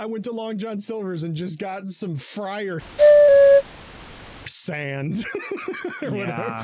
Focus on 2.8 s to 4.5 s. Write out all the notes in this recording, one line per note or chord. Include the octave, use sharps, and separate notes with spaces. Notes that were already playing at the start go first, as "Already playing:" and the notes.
D5
C#5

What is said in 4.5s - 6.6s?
sand or Yeah.